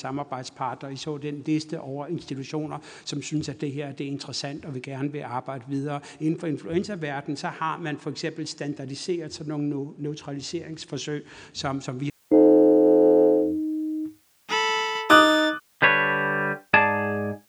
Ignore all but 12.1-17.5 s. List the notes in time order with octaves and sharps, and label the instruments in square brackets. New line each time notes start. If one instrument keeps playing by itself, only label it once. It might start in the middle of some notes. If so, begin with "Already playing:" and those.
[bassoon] F2 [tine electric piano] D#4
[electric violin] A4 B5
[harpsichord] D#4 [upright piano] D6 D#6 F#6 [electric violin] A6
[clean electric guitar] D3 G3 B4 C#5
G#2 G#4 D5 A5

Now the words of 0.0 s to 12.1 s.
samarbejdspartnere. I så den liste over institutioner, som synes, at det her det er interessant og vil gerne vil arbejde videre. Inden for influenzaverdenen, så har man for eksempel standardiseret sådan nogle neutraliseringsforsøg, som, som vi